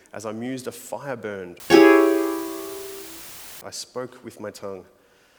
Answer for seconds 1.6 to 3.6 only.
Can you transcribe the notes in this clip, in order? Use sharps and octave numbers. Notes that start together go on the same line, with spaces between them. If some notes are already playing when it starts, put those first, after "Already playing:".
E4 G4 G#4 C#5